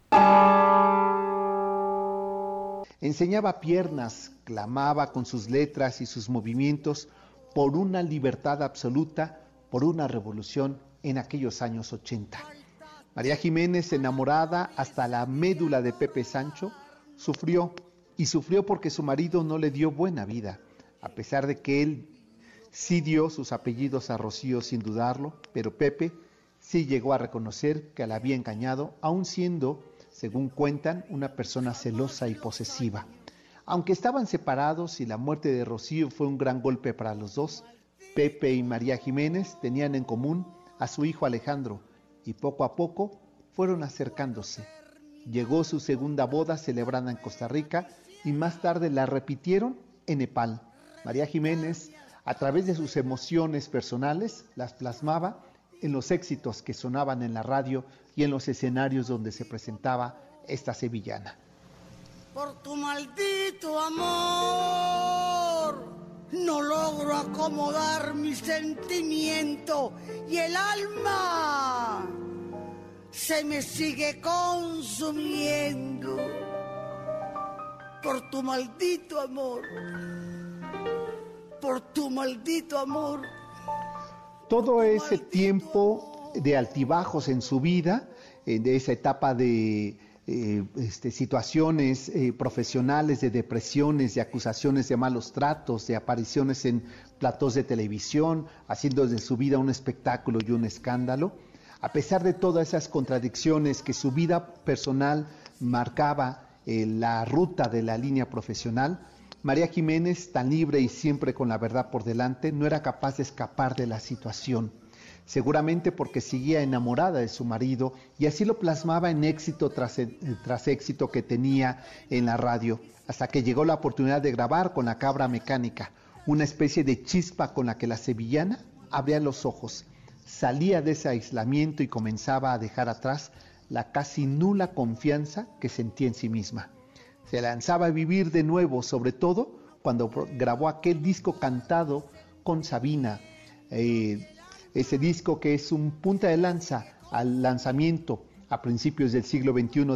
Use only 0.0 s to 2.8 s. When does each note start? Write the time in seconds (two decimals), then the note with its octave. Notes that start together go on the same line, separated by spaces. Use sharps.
0.12 G3 G#4 A5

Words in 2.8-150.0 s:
enseñaba piernas, clamaba con sus letras y sus movimientos por una libertad absoluta, por una revolución en aquellos años 80. María Jiménez, enamorada hasta la médula de Pepe Sancho, sufrió y sufrió porque su marido no le dio buena vida, a pesar de que él Sí dio sus apellidos a Rocío sin dudarlo, pero Pepe sí llegó a reconocer que la había engañado, aun siendo, según cuentan, una persona celosa y posesiva. Aunque estaban separados y la muerte de Rocío fue un gran golpe para los dos, Pepe y María Jiménez tenían en común a su hijo Alejandro y poco a poco fueron acercándose. Llegó su segunda boda celebrada en Costa Rica y más tarde la repitieron en Nepal. María Jiménez a través de sus emociones personales, las plasmaba en los éxitos que sonaban en la radio y en los escenarios donde se presentaba esta sevillana. Por tu maldito amor, no logro acomodar mi sentimiento y el alma se me sigue consumiendo. Por tu maldito amor por tu maldito amor. Todo ese tiempo de altibajos en su vida, de esa etapa de eh, este, situaciones eh, profesionales, de depresiones, de acusaciones de malos tratos, de apariciones en platos de televisión, haciendo de su vida un espectáculo y un escándalo. A pesar de todas esas contradicciones que su vida personal marcaba la ruta de la línea profesional, María Jiménez, tan libre y siempre con la verdad por delante, no era capaz de escapar de la situación, seguramente porque seguía enamorada de su marido y así lo plasmaba en éxito tras, tras éxito que tenía en la radio, hasta que llegó la oportunidad de grabar con la cabra mecánica, una especie de chispa con la que la sevillana abría los ojos, salía de ese aislamiento y comenzaba a dejar atrás la casi nula confianza que sentía en sí misma. Se lanzaba a vivir de nuevo, sobre todo cuando grabó aquel disco cantado con Sabina, eh, ese disco que es un punta de lanza al lanzamiento a principios del siglo XXI